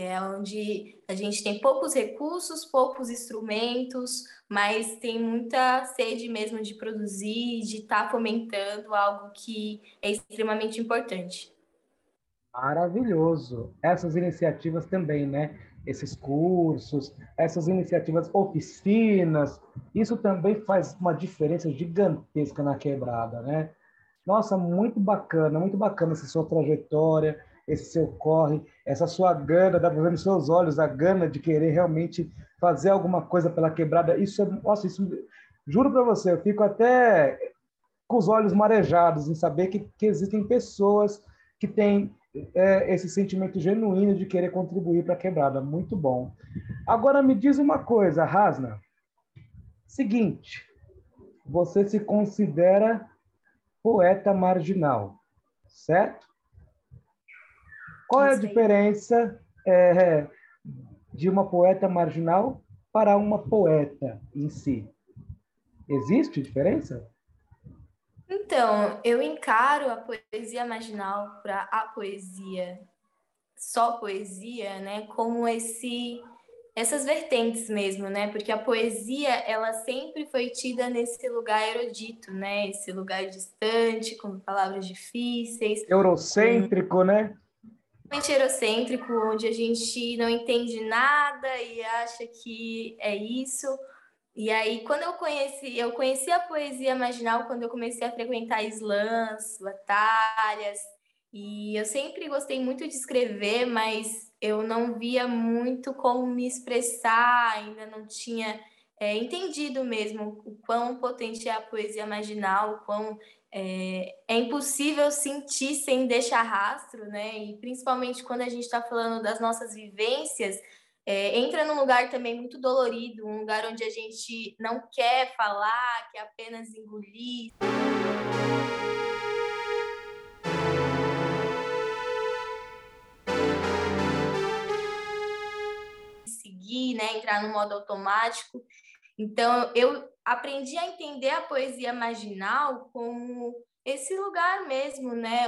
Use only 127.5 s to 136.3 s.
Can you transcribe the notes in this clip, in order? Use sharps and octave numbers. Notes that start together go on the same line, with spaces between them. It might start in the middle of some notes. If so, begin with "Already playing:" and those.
B2 G#3 C#4 G4 A4
G#4 A#4
F2 C#3 E3 A4 B4
F2 D3 G3 A4 B4
G#4 A#4
A4 B4
G4 A4
G#4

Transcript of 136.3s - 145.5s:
seguir, né? Entrar no modo automático. Então, eu aprendi a entender a poesia marginal como esse lugar mesmo, né?